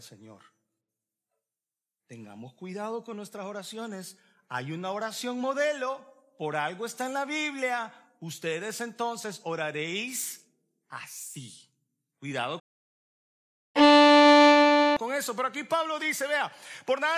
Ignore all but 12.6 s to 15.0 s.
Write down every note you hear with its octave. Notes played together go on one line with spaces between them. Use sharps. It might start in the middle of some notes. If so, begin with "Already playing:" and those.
D4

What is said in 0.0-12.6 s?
Señor. Tengamos cuidado con nuestras oraciones. Hay una oración modelo, por algo está en la Biblia. Ustedes entonces oraréis así. Cuidado